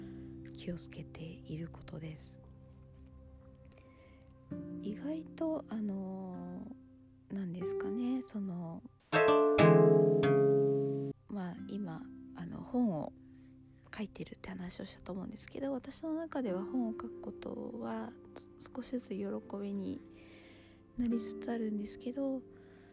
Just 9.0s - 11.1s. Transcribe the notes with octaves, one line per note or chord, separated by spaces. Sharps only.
F4 A4 C5 C#5 D#5 E5
D4
D3 E3 G#3 C4
C#3